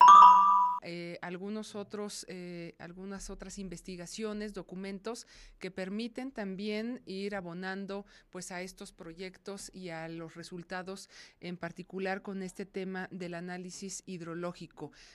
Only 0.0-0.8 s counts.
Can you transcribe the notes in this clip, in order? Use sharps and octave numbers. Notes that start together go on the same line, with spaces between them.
B5
D6
D#6
B5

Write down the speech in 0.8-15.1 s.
Eh, algunos otros, eh, algunas otras investigaciones, documentos que permiten también ir abonando, pues, a estos proyectos y a los resultados, en particular con este tema del análisis hidrológico.